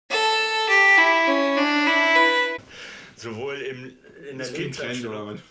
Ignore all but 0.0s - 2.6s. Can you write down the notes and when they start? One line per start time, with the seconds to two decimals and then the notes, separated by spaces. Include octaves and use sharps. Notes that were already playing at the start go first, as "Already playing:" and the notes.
0.10 A4
0.69 G4
0.98 E4
1.27 C#4
1.57 D4
1.86 E4
2.15 B4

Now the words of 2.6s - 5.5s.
Sowohl im, in der Lebenseinstellung.